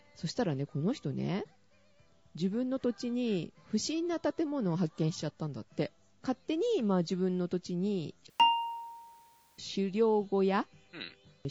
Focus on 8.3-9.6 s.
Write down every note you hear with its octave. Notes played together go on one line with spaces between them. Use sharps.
A#5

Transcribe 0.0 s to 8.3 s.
そしたらね、この人ね、自分の土地に不審な建物を発見しちゃったんだって。勝手に、まあ自分の土地に